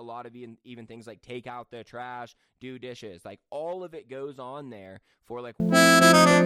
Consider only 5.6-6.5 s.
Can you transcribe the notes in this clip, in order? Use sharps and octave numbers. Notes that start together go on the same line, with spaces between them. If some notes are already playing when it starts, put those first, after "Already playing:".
Already playing: F3 A3
C4 E4
F3 E4
D#4
F3 D4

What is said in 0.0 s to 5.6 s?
lot of even, even things like take out the trash, do dishes. Like all of it goes on there for like